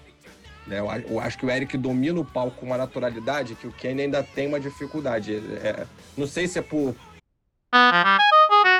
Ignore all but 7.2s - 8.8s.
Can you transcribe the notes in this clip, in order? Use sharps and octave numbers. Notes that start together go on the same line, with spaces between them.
B3
F3
G3
G#5
D#5
G#4
F#4